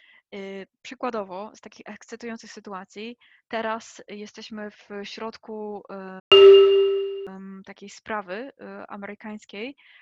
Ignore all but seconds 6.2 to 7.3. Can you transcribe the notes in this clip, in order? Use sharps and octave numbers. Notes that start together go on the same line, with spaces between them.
G4